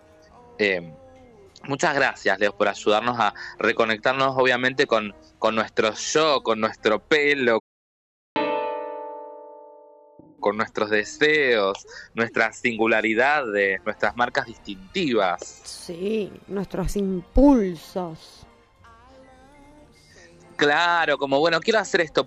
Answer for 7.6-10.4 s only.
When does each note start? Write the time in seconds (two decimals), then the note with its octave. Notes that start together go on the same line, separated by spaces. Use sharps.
8.36 D4 D#4 A4 B4